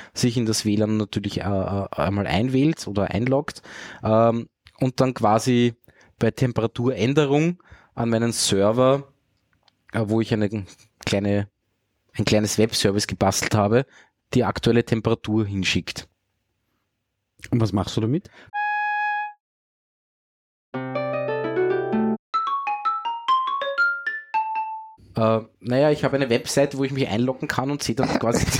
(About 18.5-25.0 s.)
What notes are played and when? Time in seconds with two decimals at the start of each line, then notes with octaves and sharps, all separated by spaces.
18.55 G#5
20.74 C3
20.95 D5
21.13 D#5
21.28 A4
21.44 E4
21.56 F#4
21.70 G4
21.92 A3
22.34 E6
22.47 C#6
22.67 G#5
22.85 E6
23.05 A#5
23.28 C6
23.47 C#6
23.61 C#5
23.78 F6
24.07 A6
24.34 A5
24.55 A5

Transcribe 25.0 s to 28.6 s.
Äh, naja, ich habe eine Website, wo ich mich einloggen kann und sehe dann quasi